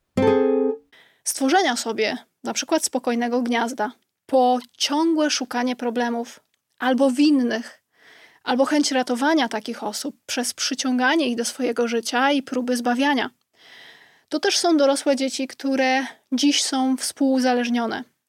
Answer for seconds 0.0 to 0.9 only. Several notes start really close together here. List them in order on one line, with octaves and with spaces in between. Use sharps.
C4 A4 G#4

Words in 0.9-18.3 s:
stworzenia sobie na przykład spokojnego gniazda, po ciągłe szukanie problemów albo winnych, albo chęć ratowania takich osób przez przyciąganie ich do swojego życia i próby zbawiania. To też są dorosłe dzieci, które dziś są współuzależnione,